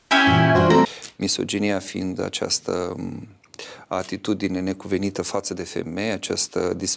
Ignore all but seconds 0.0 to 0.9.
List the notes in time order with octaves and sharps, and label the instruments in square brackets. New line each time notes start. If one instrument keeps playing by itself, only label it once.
[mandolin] C#4 E4 G4 [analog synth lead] G#5
[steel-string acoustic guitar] A#2 E3
[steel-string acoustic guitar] D4 F4 F#4 [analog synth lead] C5
[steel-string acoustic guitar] G3 C4 [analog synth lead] A3 [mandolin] A#5